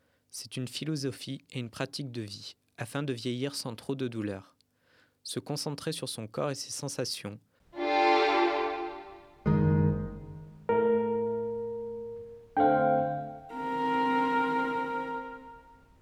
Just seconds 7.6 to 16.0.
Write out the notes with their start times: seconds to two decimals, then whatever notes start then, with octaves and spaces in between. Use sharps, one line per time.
7.79 D4 F4 G4 A4
9.46 F#1 D#3 G#3
10.69 A2 A3 A#4
12.57 D3 A3 C4 F5 G5
13.54 C4 A#4